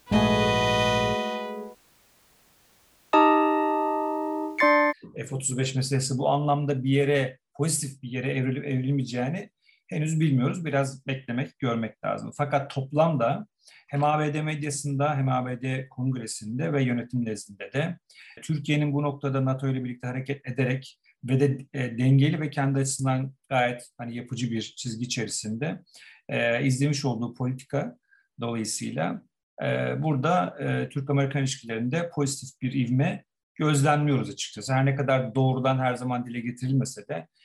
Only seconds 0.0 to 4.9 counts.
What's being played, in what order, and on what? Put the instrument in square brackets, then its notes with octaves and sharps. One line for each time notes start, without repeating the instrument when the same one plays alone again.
[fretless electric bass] A#1 G#2 [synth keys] G#3 A3 G#4 [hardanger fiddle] F#4 D#5 [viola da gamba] B4
[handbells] D#4 G4 D#5 A5 A#5 D#6
D4 D5 C6 A6 C7 C#7